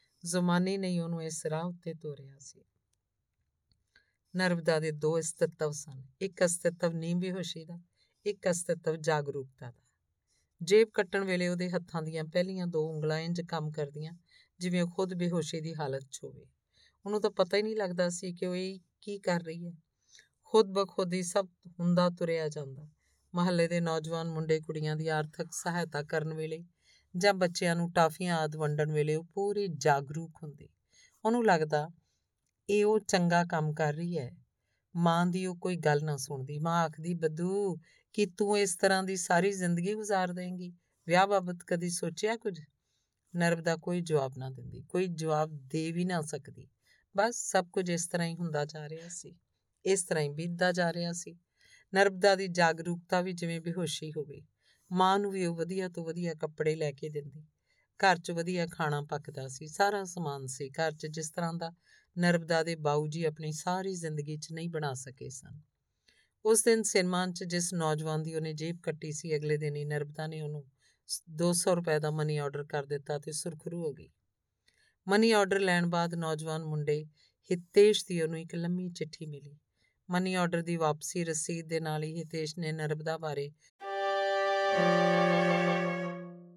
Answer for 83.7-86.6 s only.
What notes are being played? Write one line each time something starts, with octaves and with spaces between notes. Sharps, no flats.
G4 D5
F3 C#5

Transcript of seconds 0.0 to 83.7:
ਜ਼ਮਾਨੇ ਨੇ ਉਹਨੂੰ ਇਸ ਰਾਹ ਉੱਤੇ ਤੋਰਿਆ ਸੀ। ਨਰਵਦਾ ਦੇ ਦੋ ਅਸਤਿਤਵ ਸਨ। ਇੱਕ ਅਸਤਿਤਵ ਨੀਂਦ ਬੇਹੋਸ਼ੀ ਦਾ, ਇੱਕ ਅਸਤਿਤਵ ਜਾਗਰੂਕਤਾ ਦਾ। ਜੇਬ ਕੱਟਣ ਵੇਲੇ ਉਹਦੇ ਹੱਥਾਂ ਦੀਆਂ ਪਹਿਲੀਆਂ ਦੋ ਉਂਗਲਾਂ ਇੰਜ ਕੰਮ ਕਰਦੀਆਂ, ਜਿਵੇਂ ਉਹ ਖੁਦ ਬੇਹੋਸ਼ੀ ਦੀ ਹਾਲਤ 'ਚ ਹੋਵੇ। ਉਹਨੂੰ ਤਾਂ ਪਤਾ ਹੀ ਨਹੀਂ ਲੱਗਦਾ ਸੀ ਕਿ ਉਹ ਇਹ ਕੀ ਕਰ ਰਹੀ ਹੈ। ਖੁਦ ਬਖੁਦ ਹੀ ਸਭ ਹੁੰਦਾ ਤੁਰਿਆ ਜਾਂਦਾ। ਮਹੱਲੇ ਦੇ ਨੌਜਵਾਨ ਮੁੰਡੇ ਕੁੜੀਆਂ ਦੀ ਆਰਥਿਕ ਸਹਾਇਤਾ ਕਰਨ ਵੇਲੇ ਜਾਂ ਬੱਚਿਆਂ ਨੂੰ ਟਾਫੀਆਂ ਆਦ ਵੰਡਣ ਵੇਲੇ ਉਹ ਪੂਰੀ ਜਾਗਰੂਕ ਹੁੰਦੀ। ਉਹਨੂੰ ਲੱਗਦਾ ਇਹ ਉਹ ਚੰਗਾ ਕੰਮ ਕਰ ਰਹੀ ਹੈ ਮਾਂ ਦੀ ਉਹ ਕੋਈ ਗੱਲ ਨਾ ਸੁਣਦੀ ਮਾਂ ਆਖਦੀ ਬਦੂ ਕਿ ਤੂੰ ਇਸ ਤਰ੍ਹਾਂ ਦੀ ਸਾਰੀ ਜ਼ਿੰਦਗੀ گزار ਦੇਂਗੀ ਵਿਆਹ ਬਾਬਤ ਕਦੀ ਸੋਚਿਆ ਕੁਝ ਨਰਬਦਾ ਕੋਈ ਜਵਾਬ ਨਾ ਦਿੰਦੀ ਕੋਈ ਜਵਾਬ ਦੇ ਵੀ ਨਾ ਸਕਦੀ ਬਸ ਸਭ ਕੁਝ ਇਸ ਤਰ੍ਹਾਂ ਹੀ ਹੁੰਦਾ ਜਾ ਰਿਹਾ ਸੀ ਇਸ ਤਰ੍ਹਾਂ ਹੀ ਬੀਤਦਾ ਜਾ ਰਿਹਾ ਸੀ ਨਰਬਦਾ ਦੀ ਜਾਗਰੂਕਤਾ ਵੀ ਜਿਵੇਂ ਬੇਹੋਸ਼ੀ ਹੋਵੇ ਮਾਂ ਨੂੰ ਵੀ ਉਹ ਵਧੀਆ ਤੋਂ ਵਧੀਆ ਕੱਪੜੇ ਲੈ ਕੇ ਦਿੰਦੀ ਘਰ 'ਚ ਵਧੀਆ ਖਾਣਾ ਪੱਕਦਾ ਸੀ, ਸਾਰਾ ਸਮਾਨ ਸੀ, ਘਰ 'ਚ ਜਿਸ ਤਰ੍ਹਾਂ ਦਾ ਨਰਬਦਾ ਦੇ ਬਾਊ ਜੀ ਆਪਣੀ ਸਾਰੀ ਜ਼ਿੰਦਗੀ 'ਚ ਨਹੀਂ ਬਣਾ ਸਕੇ ਸਨ। ਉਸ ਦਿਨ ਸਿਨਮਾਨ 'ਚ ਜਿਸ ਨੌਜਵਾਨ ਦੀ ਉਹਨੇ ਜੇਬ ਕੱਟੀ ਸੀ, ਅਗਲੇ ਦਿਨ ਹੀ ਨਰਬਦਾ ਨੇ ਉਹਨੂੰ 200 ਰੁਪਏ ਦਾ ਮਨੀ ਆਰਡਰ ਕਰ ਦਿੱਤਾ ਤੇ ਸੁਰਖਰੂ ਹੋ ਗਈ। ਮਨੀ ਆਰਡਰ ਲੈਣ ਬਾਅਦ ਨੌਜਵਾਨ ਮੁੰਡੇ ਹਿਤੇਸ਼ ਦੀ ਉਹਨੂੰ ਇੱਕ ਲੰਮੀ ਚਿੱਠੀ ਮਿਲੀ। ਮਨੀ ਆਰਡਰ ਦੀ ਵਾਪਸੀ ਰਸੀਦ ਦੇ ਨਾਲ ਹੀ ਹਿਤੇਸ਼ ਨੇ ਨਰਬਦਾ ਬਾਰੇ